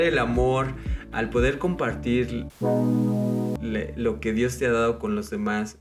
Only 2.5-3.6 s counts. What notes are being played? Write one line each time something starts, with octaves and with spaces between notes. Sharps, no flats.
B2 G#3 B3 D#4